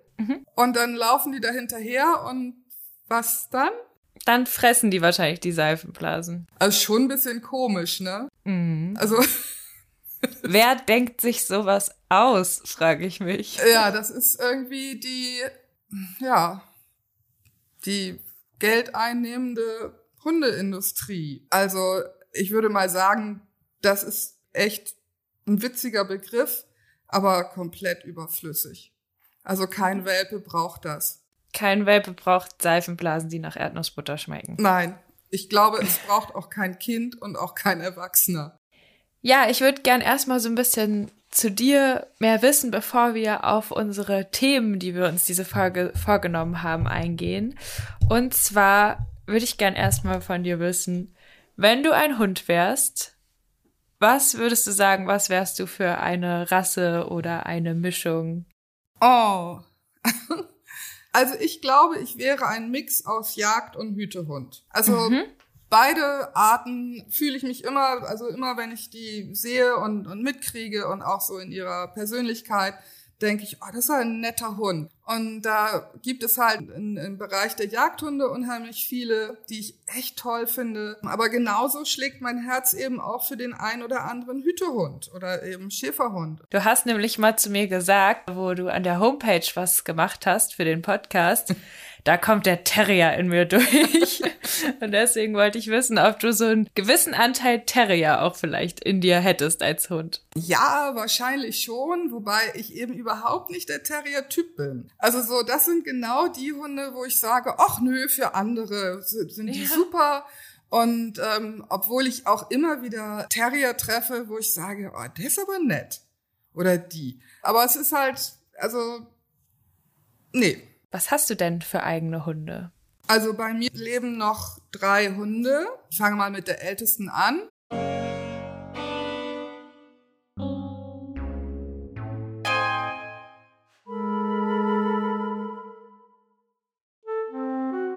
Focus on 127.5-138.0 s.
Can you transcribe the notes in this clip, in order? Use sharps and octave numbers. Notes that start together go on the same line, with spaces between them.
F#1 A#3 C#5
B3 D4
G2 C4 C#4
C#2
A2
C4 D#5 G#5
G#3 A4 A#4 B5
A4
C4
F#4